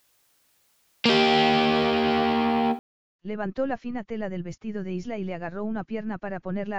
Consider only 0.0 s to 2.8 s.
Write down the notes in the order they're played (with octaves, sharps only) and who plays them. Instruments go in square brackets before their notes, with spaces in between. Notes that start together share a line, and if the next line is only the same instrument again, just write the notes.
[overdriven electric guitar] A#3 G4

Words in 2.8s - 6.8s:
Levantó la fina tela del vestido de Isla y le agarró una pierna para ponerla